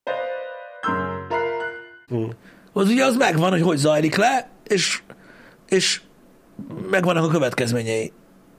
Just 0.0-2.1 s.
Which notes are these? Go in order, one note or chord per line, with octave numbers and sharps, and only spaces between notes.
B4 C5 D5 D#5 F5
F#2 C#3 A#4 C6 E6 G6
F4 A#4 E5 B5 F#6 C7
F#6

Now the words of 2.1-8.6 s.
Mm. Az ugye az megvan, hogy hogy zajlik le, és, és megvannak a következményei.